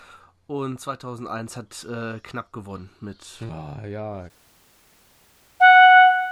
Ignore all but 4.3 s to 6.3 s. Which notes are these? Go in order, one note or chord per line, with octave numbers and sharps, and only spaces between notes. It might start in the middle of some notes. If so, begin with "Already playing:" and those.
F#5